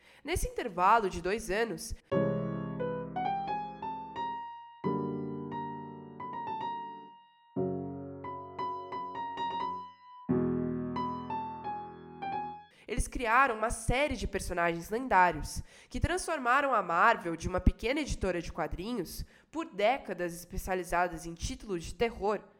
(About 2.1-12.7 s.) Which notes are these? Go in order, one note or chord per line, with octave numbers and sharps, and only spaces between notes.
C2 C3 E3 G#3 C#5
B4
F#5
G5
G#5
A5
A#5
F#2 D3 G3 A#3 B5
A#5
B5
A#5
A5
A#5
F#2 C#3 F#3
B5
B5
B5
A#5
A#5
A#5
B5
E2 B2 G#3
B5
A5
G#5
G5
G#5